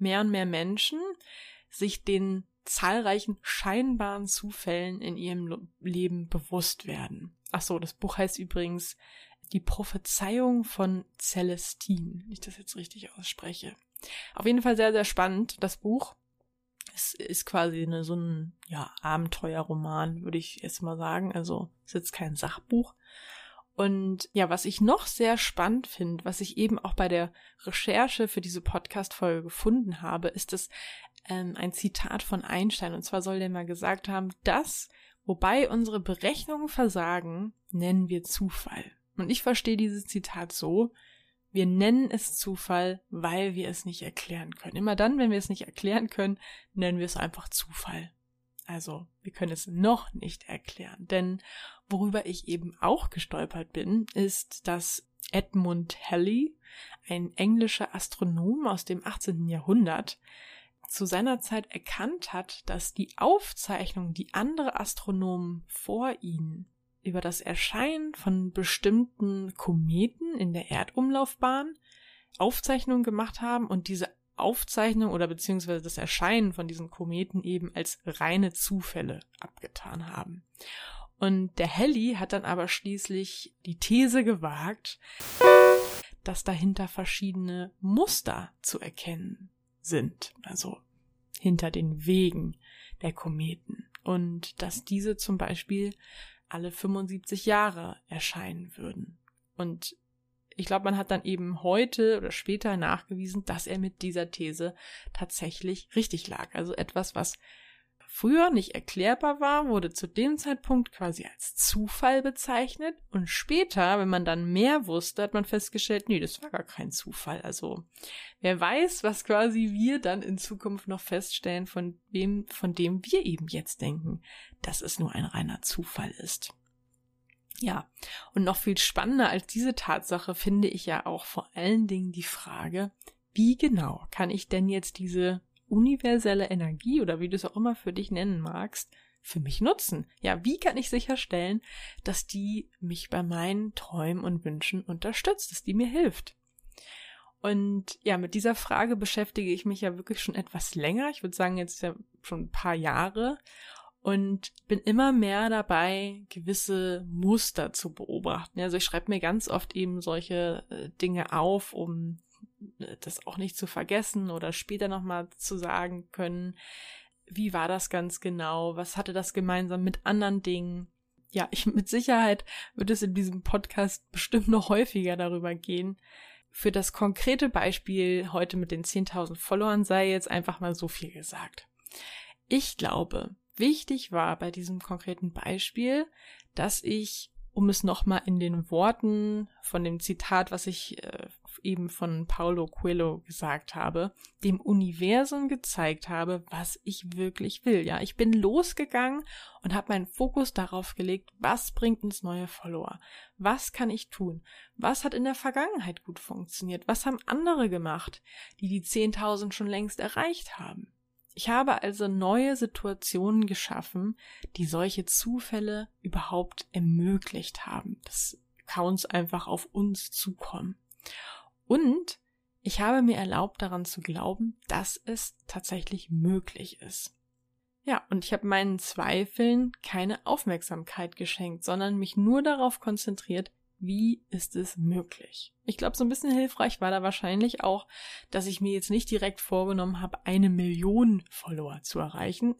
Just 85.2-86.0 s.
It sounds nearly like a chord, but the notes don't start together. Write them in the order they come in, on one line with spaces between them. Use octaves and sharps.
B4 F#4 D5